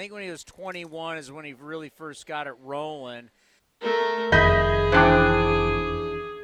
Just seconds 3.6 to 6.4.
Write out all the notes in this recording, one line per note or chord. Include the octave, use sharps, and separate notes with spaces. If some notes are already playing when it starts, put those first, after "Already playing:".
A3 A#4
F1 F2 D#3 G#4 D#5 E5 B5 G6
E3 D4 C5 G5 D6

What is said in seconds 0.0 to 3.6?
think when he was 21 is when he really first got it rolling.